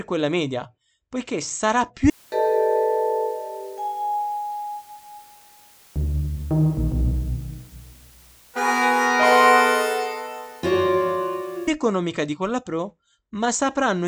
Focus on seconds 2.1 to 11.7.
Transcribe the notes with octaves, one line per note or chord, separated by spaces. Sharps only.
G4 A4 B4 D5 D#5 A5
G#5
D2
D#3
A#1
B1
B3 F#4 G#4 A#4 B4 G#5
A4 D#5 F#5 C6
F4 F#4 C#5 D5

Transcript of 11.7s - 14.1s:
economica di quella pro, ma sapranno